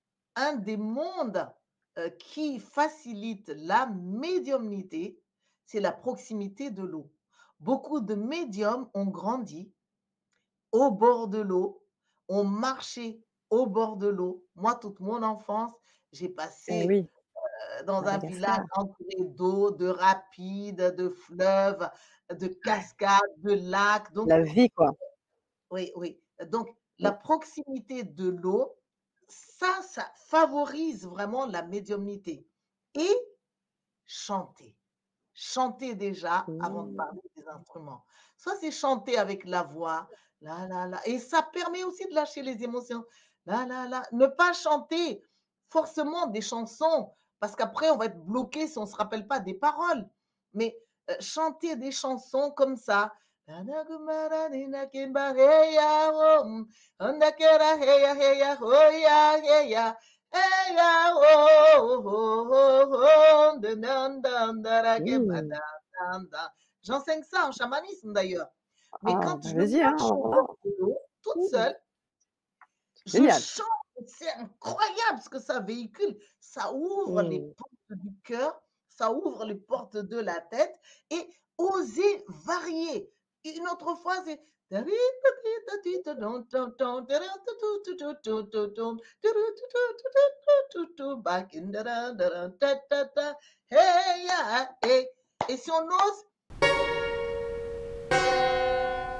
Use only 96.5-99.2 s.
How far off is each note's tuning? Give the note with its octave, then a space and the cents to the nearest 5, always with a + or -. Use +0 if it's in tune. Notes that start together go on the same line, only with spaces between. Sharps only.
A#4 +0 C#5 +0
C4 -35 F#4 +0 C5 +0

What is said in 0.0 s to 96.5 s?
un des mondes qui facilite la médiumnité, c'est la proximité de l'eau. Beaucoup de médiums ont grandi au bord de l'eau, ont marché au bord de l'eau. Moi, toute mon enfance, j'ai passé eh dans un village entouré d'eau, de rapides, de fleuves, de cascades, de lacs. Donc, la vie, quoi. Oui, oui. Donc, la proximité de l'eau, ça, ça favorise vraiment la médiumnité. Et chanter. Chanter déjà avant de parler des instruments. Soit c'est chanter avec la voix, là, là, là. Et ça permet aussi de lâcher les émotions. Là, là, là. Ne pas chanter forcément des chansons, parce qu'après, on va être bloqué si on ne se rappelle pas des paroles. Mais euh, chanter des chansons comme ça, J'enseigne ça en chamanisme d'ailleurs. Mais ah, quand je me hein, toute seule, je chante, c'est incroyable ce que ça véhicule. Ça ouvre les mm. portes du cœur, ça ouvre les portes de la tête et oser varier. Une autre fois, c'est et si on ose